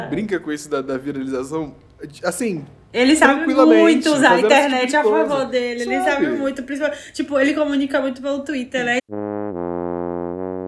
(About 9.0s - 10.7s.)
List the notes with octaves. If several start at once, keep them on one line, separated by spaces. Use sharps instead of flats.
G#2
F2
F#2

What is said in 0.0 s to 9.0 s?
brinca com isso da, da viralização. Assim, Ele sabe muito usar a esse internet tipo a favor dele. Ele Sabe? sabe muito, principalmente. Tipo, ele comunica muito pelo Twitter, né?